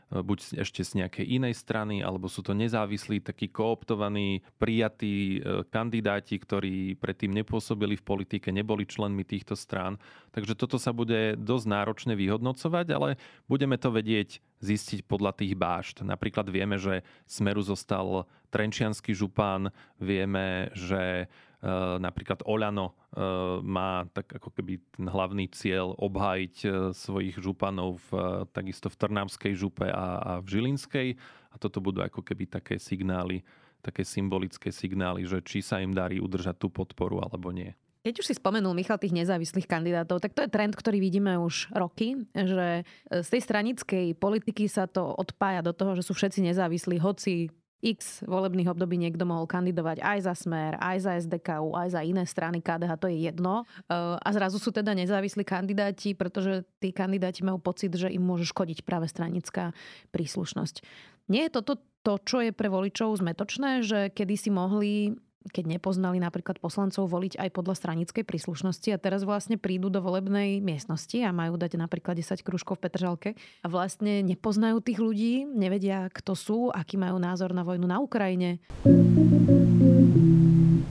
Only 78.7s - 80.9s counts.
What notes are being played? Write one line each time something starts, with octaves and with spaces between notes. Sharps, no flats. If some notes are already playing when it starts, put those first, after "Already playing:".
A#2 F3 C#4
D#4
D4
A#2 F3 C#4
C4
C3 E3